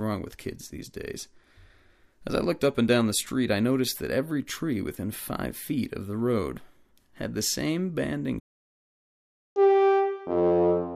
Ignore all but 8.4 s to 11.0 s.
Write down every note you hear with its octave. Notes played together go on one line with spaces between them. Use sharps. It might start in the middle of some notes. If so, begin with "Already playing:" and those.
G4
F2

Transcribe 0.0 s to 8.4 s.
wrong with kids these days? As I looked up and down the street, I noticed that every tree within five feet of the road had the same banding